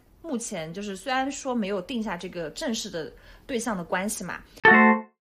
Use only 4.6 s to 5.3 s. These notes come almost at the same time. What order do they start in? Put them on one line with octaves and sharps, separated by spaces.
A4 F#4 A3 C5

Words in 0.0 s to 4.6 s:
目前就是虽然说没有定下这个正式的对象的关系嘛，